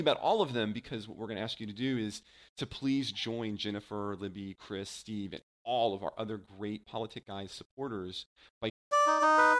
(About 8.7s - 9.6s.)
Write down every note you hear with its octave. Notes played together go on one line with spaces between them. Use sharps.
D5
D#4
D#4
B4